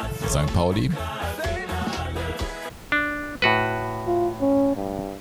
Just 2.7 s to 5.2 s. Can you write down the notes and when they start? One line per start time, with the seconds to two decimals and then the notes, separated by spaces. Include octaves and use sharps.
2.92 D4
3.42 A2 F#4 B4
4.07 F4
4.41 C#4
4.76 G2